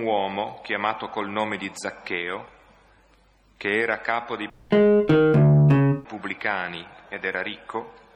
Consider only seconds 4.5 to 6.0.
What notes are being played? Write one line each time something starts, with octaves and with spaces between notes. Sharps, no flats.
G#3
D#3
D2
C#3